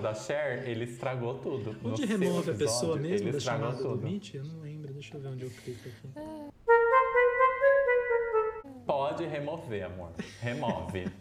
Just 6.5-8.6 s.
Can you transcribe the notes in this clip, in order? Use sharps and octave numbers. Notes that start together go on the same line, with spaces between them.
A#4
C5
B4
C5
C#5
B4
A#4
A4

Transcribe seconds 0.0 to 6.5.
da Cher, ele estragou tudo. no Onde seu remove a pessoa episódio, mesmo ele da estragou chamada do tudo. Meet? Eu não lembro, deixa eu ver onde eu clico aqui.